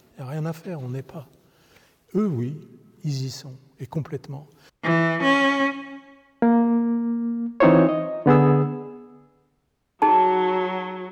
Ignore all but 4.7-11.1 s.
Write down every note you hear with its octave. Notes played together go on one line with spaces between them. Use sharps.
E3
C#4
A#3
E3 C4 D#4 F4 C5 C#5
D#5
D3 B3 G#4 E6
F#3 D#4 G#4 A5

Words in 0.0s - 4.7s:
Il n'y a rien à faire, on n'est pas. Eux, oui, ils y sont, et complètement.